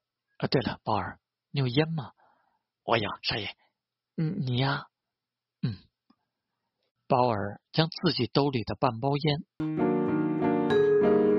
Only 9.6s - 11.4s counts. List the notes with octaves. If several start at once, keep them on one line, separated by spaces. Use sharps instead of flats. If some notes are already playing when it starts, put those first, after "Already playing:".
Already playing: D#3
F#3 A#3 D4
D#3
F#3 A#3 D4
D3 G#4
G3 A#3 D#4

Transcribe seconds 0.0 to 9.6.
啊，对了，宝儿，你有烟吗？我有，少爷。嗯，你呀？嗯。宝儿将自己兜里的半包烟。